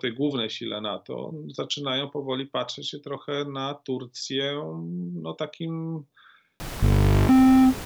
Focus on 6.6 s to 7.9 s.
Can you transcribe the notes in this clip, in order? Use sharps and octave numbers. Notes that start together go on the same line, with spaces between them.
G1
C4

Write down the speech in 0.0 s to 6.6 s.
tej głównej sile NATO, zaczynają powoli patrzeć się trochę na Turcję no takim